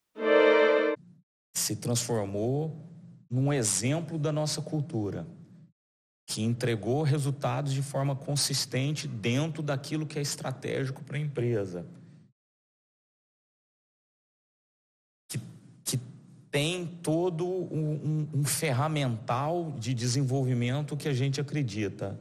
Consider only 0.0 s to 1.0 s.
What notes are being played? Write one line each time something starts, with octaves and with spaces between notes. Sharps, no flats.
A3 D#4 A4 A#4 C5 D5